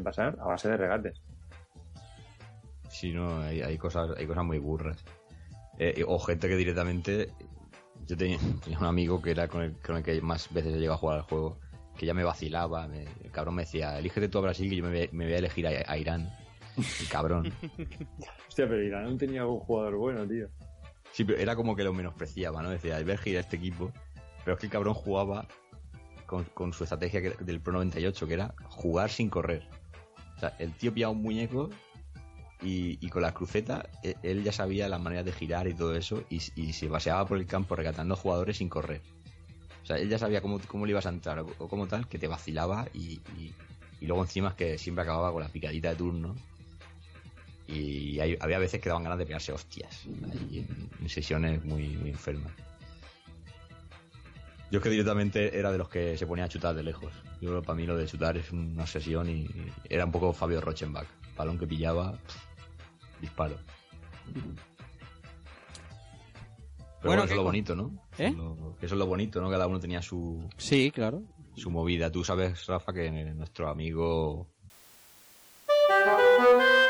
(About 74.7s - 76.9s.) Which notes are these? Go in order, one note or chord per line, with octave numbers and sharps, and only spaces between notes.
D5
G4
G#3
B4
B3
C5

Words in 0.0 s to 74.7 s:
pasar a base de regates. Si no, hay, hay cosas, hay cosas muy burras. Eh, o gente que directamente, yo tenía, tenía un amigo que era con el, con el que más veces he llegado a jugar al juego, que ya me vacilaba. me- el cabrón me decía, elígete tú a Brasil que yo me me voy a elegir a, a Irán. El cabrón. Hostia, pero Irán no tenía algún jugador bueno, tío. Sí, pero era como que lo menospreciaba, ¿no? Decía, voy a este equipo. Pero es que el cabrón jugaba con, con su estrategia del Pro 98, que era jugar sin correr. O sea, el tío pillaba un muñeco y, y con la cruceta e- él ya sabía las maneras de girar y todo eso y, y se paseaba por el campo recatando jugadores sin correr. O sea, él ya sabía cómo, cómo le ibas a entrar o, o como tal, que te vacilaba y, y, y luego encima es que siempre acababa con la picadita de turno. Y hay- había veces que daban ganas de pegarse hostias en, en sesiones muy, muy enfermas. Yo es que directamente era de los que se ponía a chutar de lejos. Yo para mí lo de chutar es una obsesión y era un poco Fabio Rochenbach. Balón que pillaba, pff, disparo. Pero Bueno, bueno, eso es ¿qué lo bonito, ¿no? ¿Eh? Eso es lo- Eso es lo bonito, ¿no? Cada uno tenía su, Sí, claro. su movida. Tú sabes, Rafa, que nuestro amigo,